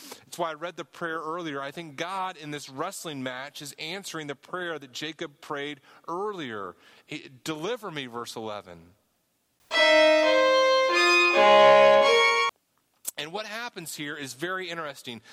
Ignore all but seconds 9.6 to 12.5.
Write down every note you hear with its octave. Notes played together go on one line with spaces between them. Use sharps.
D#4 E5
C5
F4 D#6
G#3 C#5
A#4 C#6